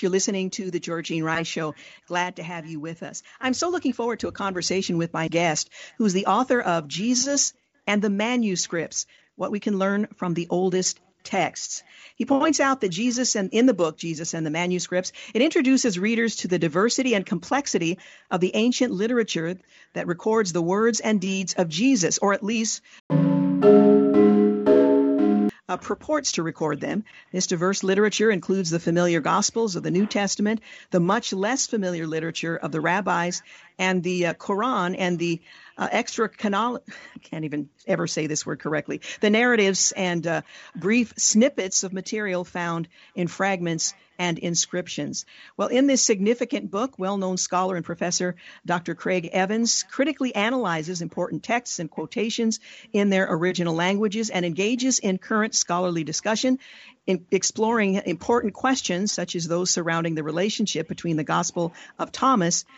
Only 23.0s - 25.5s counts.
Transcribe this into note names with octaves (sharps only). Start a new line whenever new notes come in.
D#3 F#3 C#4
G#3 C#4 G#4 D#5
G#3 D#4 G#4
C#4 F4 G#4 B4 D#5
G#3 D#4 G#4